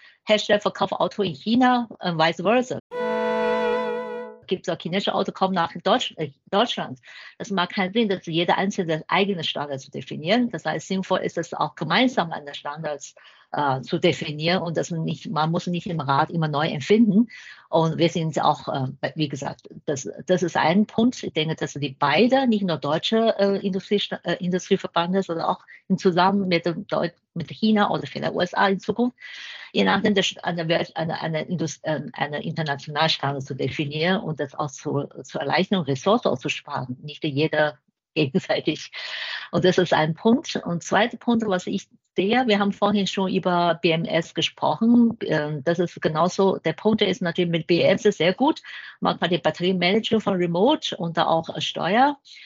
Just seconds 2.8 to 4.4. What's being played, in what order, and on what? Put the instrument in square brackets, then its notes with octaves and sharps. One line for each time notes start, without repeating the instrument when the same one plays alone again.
[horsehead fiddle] A3 B4